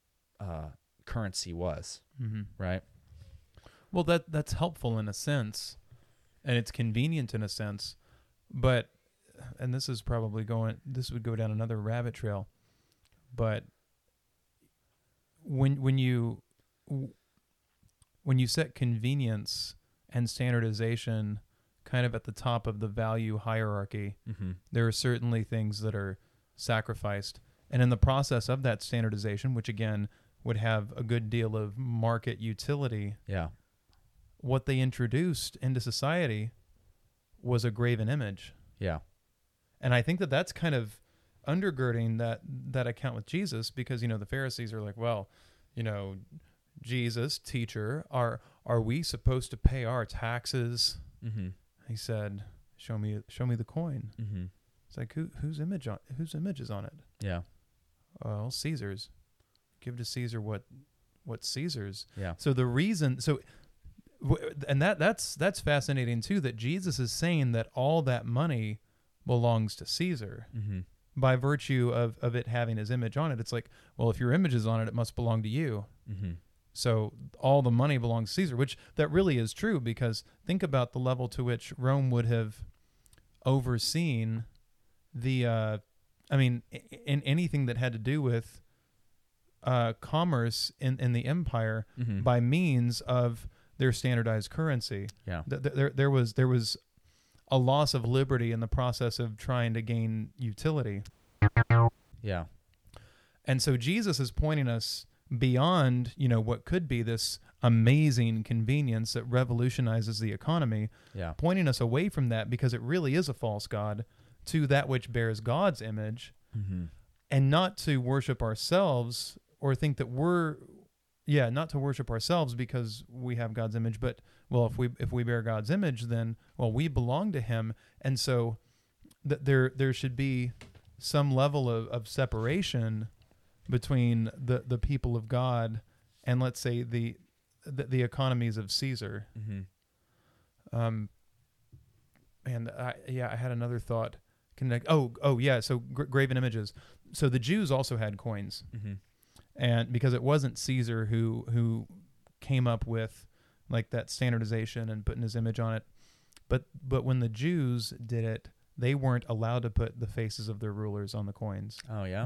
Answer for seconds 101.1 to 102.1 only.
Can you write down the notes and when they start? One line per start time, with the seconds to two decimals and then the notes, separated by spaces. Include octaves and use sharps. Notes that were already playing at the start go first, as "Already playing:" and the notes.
101.42 G#2
101.57 A#2
101.70 A#2